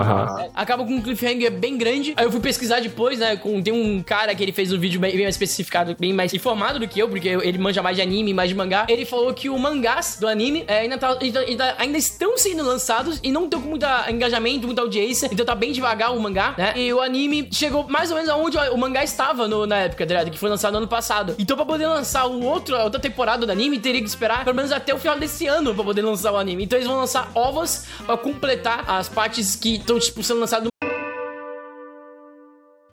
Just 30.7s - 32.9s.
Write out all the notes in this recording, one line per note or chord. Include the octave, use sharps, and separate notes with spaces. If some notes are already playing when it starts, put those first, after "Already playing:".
D4 B4 C7 D#7 E7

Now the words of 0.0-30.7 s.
Aham. Acaba com um cliffhanger bem grande. Aí eu fui pesquisar depois, né? Com, tem um cara que ele fez um vídeo bem, bem mais especificado, bem mais informado do que eu, porque ele manja mais de anime, mais de mangá. Ele falou que o mangás do anime é, ainda, tá- ainda, ainda- ainda estão sendo lançados e não estão com muito engajamento, muita audiência. Então tá bem devagar o mangá, né? E o anime chegou mais ou menos aonde o mangá estava no- na época, tá ligado? Que foi lançado no ano passado. Então pra poder lançar o outro, outra temporada do anime, teria que esperar pelo menos até o final desse ano pra poder lançar o anime. Então eles vão lançar ovos pra completar as partes que estão, tipo, sendo lançadas no